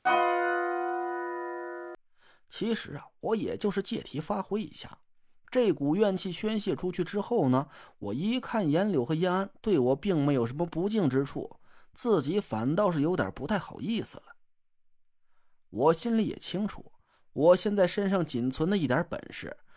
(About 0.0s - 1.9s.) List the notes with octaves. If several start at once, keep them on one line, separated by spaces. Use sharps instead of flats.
F4 B4 D#5 F#5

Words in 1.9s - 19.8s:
其实啊，我也就是借题发挥一下。这股怨气宣泄出去之后呢，我一看严柳和燕安对我并没有什么不敬之处，自己反倒是有点不太好意思了。我心里也清楚，我现在身上仅存的一点本事，